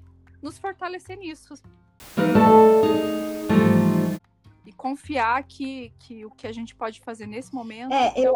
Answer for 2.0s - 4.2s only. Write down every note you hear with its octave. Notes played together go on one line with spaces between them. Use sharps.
E3 A#3 D#4 A#4 B4
A3 A4 D5 D#5 A5
D#4 G#4
G#2 E3 F3 G3 A3 D#4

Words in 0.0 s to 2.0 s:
nos fortalecer nisso,